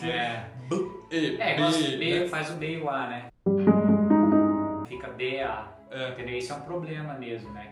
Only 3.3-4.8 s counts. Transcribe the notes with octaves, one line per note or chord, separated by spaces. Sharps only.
G3
G#3
G#3
D#4
E4
D#4